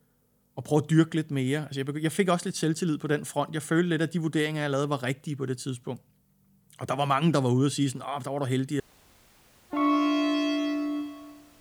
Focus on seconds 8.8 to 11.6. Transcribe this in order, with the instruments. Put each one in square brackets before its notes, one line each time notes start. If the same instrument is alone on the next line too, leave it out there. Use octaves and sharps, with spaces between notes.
[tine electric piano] D4 C#6 [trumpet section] F4 E5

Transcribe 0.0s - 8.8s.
at prøve at dyrke lidt mere. Altså, jeg, jeg fik også lidt selvtillid på den front. Jeg følte lidt, at de vurderinger, jeg lavede, var rigtige på det tidspunkt. Og der var mange, der var ude og sige sådan, åh, der var du heldig